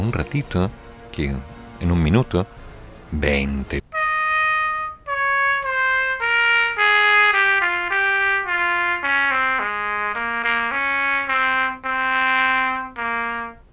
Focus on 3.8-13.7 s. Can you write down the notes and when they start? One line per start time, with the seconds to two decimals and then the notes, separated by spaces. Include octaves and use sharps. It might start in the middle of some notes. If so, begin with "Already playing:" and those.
3.95 D#5
5.08 C#5
5.64 C5
6.21 A#4
6.77 G#4
7.33 G4
7.61 F4
7.90 G4
8.46 F4
9.03 C#4
9.31 C4
9.59 G#3
10.15 A#3
10.43 A#3
10.71 C#4
11.28 C4
11.85 C4
12.97 A#3